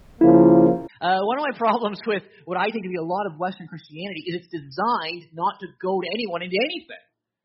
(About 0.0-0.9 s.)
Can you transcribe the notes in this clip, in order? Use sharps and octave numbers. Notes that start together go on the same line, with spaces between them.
C#3 F3 A#3 E4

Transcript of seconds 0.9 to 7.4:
Uh, one of my problems with what I think to be a lot of Western Christianity is it's designed not to goad anyone into anything.